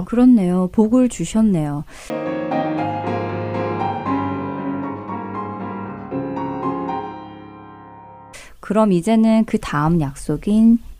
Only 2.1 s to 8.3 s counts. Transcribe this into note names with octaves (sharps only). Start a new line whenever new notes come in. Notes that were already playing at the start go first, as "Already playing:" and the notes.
Already playing: D#3 A#3 D#4 C5 C#5 D#5
F2 C#5
D#3 A#3 D#4 D#5 G5
G#1 F5 G#5
G#2 F3 A#3
G#1
G#2 F3 A#3
G1 G5 A#5
G2 G3 C#4 G#5 C6
G1
G2 G3 C#4
G#2 A#5 C#6
G3 A#3 A#5 C#6
G#2 G#5 C6
G3 A#3
C#2
C#3 F3 C4
C#2 A#5 C#6
C#3 F3 C4 G#5 C6
G#2 G5 A#5